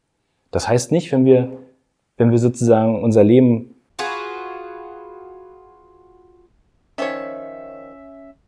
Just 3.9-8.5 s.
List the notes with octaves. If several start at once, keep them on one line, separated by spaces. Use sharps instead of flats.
F4 F#4 G#4 B4
D#3 F3 C#4 C#5 E5